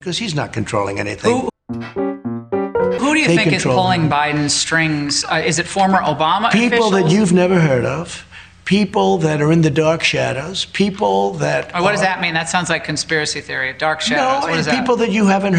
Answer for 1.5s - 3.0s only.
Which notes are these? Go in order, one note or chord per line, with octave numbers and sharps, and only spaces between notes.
A#2
G3 C#4 G4
A#2
G3 C#4 G4
A#4
F#3 B4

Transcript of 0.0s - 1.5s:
Because he's not controlling anything. Who,